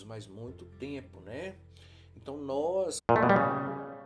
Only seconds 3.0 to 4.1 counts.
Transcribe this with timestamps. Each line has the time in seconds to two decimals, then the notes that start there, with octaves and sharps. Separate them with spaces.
3.09 A#2
3.16 A3
3.23 B2
3.29 G3
3.36 C#3